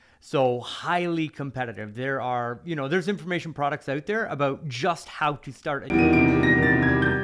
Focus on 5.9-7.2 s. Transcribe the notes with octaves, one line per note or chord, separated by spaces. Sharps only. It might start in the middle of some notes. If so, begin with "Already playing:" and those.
Already playing: E2 G3 D7
D#3 D#7
C3 D7
G3
E2 A#6
D#3
A6
C3
G#6
G3
G6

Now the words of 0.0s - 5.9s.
So highly competitive. There are, you know, there's information products out there about just how to start a